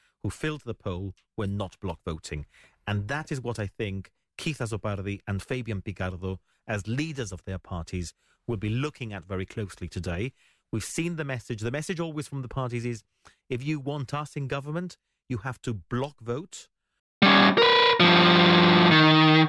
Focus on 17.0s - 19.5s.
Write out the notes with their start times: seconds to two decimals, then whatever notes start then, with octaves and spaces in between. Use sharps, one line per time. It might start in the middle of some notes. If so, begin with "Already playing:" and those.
17.22 G3 C#4
17.58 A#4 B4
18.00 G2 F3
18.91 D#3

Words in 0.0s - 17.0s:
who filled the poll were not block voting. And that is what I think Keith Azzopardi and Fabian Picardo, as leaders of their parties, will be looking at very closely today. We've seen the message. The message always from the parties is if you want us in government, you have to block vote.